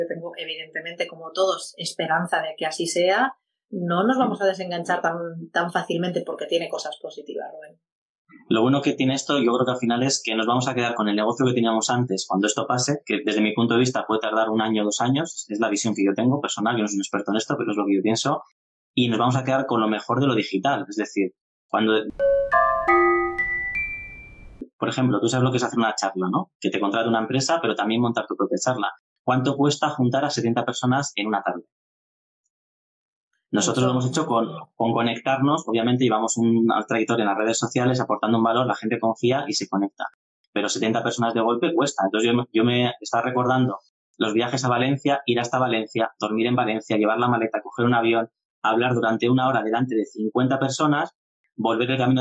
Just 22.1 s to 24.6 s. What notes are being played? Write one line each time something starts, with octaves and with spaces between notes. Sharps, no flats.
C#5
E5 F5 C6 D6 G#6 A6
F4 G5 D#6 B6 C#7
B6
D7